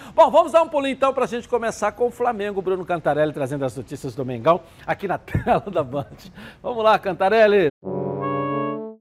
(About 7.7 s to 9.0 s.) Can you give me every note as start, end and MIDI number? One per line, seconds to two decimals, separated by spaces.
7.85 8.46 43
7.85 8.73 49
7.85 8.12 54
8.22 8.82 62
8.22 8.73 73
8.51 8.90 57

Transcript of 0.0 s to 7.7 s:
Bom, vamos dar um pulinho então pra gente começar com o Flamengo. Bruno Cantarelli trazendo as notícias do Mengão aqui na tela da Band. Vamos lá, Cantarelli.